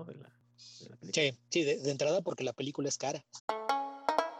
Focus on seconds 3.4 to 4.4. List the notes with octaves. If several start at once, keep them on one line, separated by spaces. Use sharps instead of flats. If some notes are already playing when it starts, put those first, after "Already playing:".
A3
C#4
D#4
E4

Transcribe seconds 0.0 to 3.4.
De la, de la película. Sí, sí de, entrada porque la película es cara.